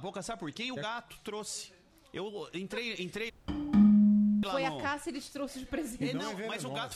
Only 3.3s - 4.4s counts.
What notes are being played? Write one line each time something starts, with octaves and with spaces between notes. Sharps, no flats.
D4
G#3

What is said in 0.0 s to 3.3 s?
boca, sabe por quem? O gato trouxe. Eu entrei, entrei